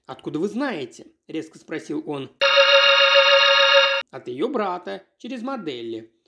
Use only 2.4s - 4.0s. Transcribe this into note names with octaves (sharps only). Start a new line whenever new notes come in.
C#5 A#5 D#6 F6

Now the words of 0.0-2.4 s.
«Откуда вы знаете?»– резко спросил он.